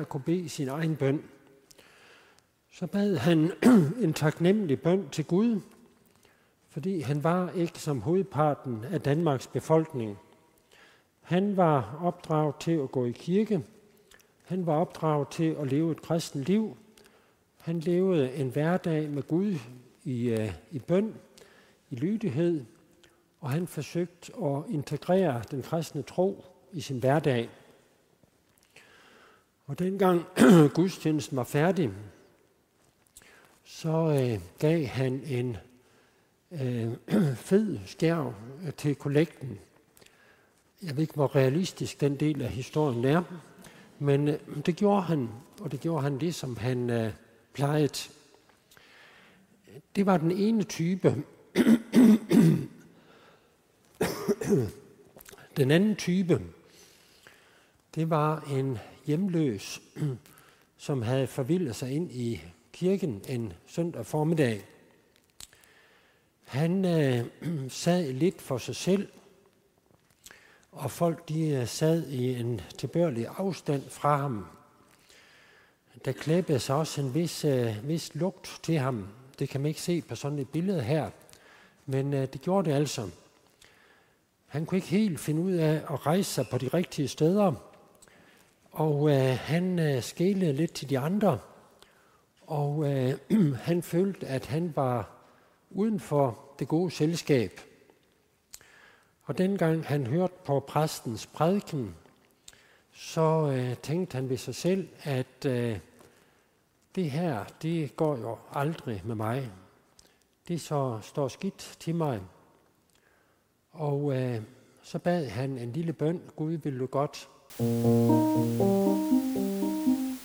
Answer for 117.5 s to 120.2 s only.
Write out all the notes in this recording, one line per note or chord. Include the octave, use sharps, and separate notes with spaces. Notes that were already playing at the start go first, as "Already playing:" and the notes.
A#2
A#2
D#4
A#2
G3
D#4
C4
G3
D#4
C4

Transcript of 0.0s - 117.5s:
kunne bede sin egen bøn, så bad han en taknemmelig bøn til Gud, fordi han var ikke som hovedparten af Danmarks befolkning. Han var opdraget til at gå i kirke. Han var opdraget til at leve et kristent liv. Han levede en hverdag med Gud i, uh, i bøn, i lydighed, og han forsøgte at integrere den kristne tro i sin hverdag. Og dengang gudstjenesten var færdig, så øh, gav han en øh, fed skærv til kollekten. Jeg ved ikke, hvor realistisk den del af historien er, men øh, det gjorde han, og det gjorde han det, som han øh, plejede. Det var den ene type. den anden type, det var en hjemløs, som havde forvildet sig ind i kirken en søndag formiddag. Han øh, sad lidt for sig selv, og folk de øh, sad i en tilbørlig afstand fra ham. Der klæbede sig også en vis, øh, vis lugt til ham. Det kan man ikke se på sådan et billede her, men øh, det gjorde det altså. Han kunne ikke helt finde ud af at rejse sig på de rigtige steder, og øh, han øh, skælede lidt til de andre, og øh, han følte, at han var uden for det gode selskab. Og dengang han hørte på præstens prædiken, så øh, tænkte han ved sig selv, at øh, det her, det går jo aldrig med mig. Det så står skidt til mig. Og øh, så bad han en lille bøn. Gud, vil du godt